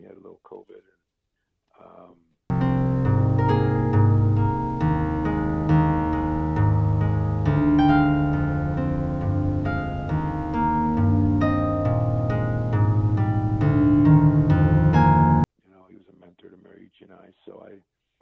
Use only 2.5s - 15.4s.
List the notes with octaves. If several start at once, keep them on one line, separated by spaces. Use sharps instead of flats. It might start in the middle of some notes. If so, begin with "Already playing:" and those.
Already playing: C2 F3 F4
C4
G#2
A#4
A#3 G#4
G#2
A#3
D#2
G#3
D#2
G#3
G#2
G#3
D2
G5
G#3 F5
F2
C4
G2
G#3 F5
D#2
A#3
G2
C4 D#5
A#2
G#3
G#2
G3
D2
D#3
F2
A#3 G#5